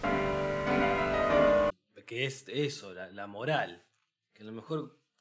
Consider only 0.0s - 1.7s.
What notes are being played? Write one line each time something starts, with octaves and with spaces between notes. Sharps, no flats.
D2 D3 G3 B3 D4 F5
D2 D3 G3 B3 D4 F#5
F5
E5
D#5
D#2 D#3 G#3 B3 D4 D5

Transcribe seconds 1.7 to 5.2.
que es eso, la, moral. Que a lo mejor